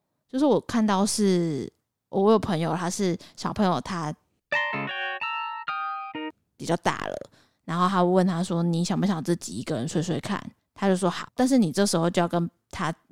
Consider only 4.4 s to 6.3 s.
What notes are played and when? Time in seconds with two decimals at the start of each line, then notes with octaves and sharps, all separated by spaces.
4.52 D5 A5 A#5 C6
4.73 C#3 G#3 F4 A4
4.87 F#4 C#5 G5
5.21 A5 A#5 E6
5.68 G5 D#6 F6
6.15 D#4 A#4